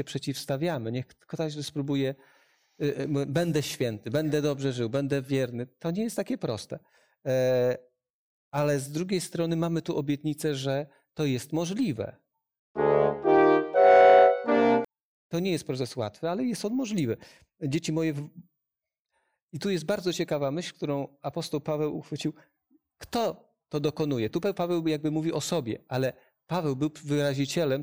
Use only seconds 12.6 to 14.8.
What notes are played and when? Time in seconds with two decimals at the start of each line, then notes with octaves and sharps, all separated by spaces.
12.77 D2 G#3
13.25 D#3 D#4 F4 G4
13.76 G4 B4 C#5 E5 F#5
14.47 C3 A#3 D4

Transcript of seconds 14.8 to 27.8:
To nie jest proces łatwy, ale jest on możliwy. Dzieci moje, w- i tu jest bardzo ciekawa myśl, którą apostoł Paweł uchwycił. Kto to dokonuje? Tu Paweł jakby mówi o sobie, ale Paweł był wyrazicielem,